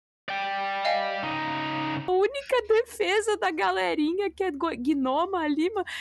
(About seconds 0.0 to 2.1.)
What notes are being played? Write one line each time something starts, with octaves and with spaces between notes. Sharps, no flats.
D5 G5
D#5 F5 G#5
C#3 D#4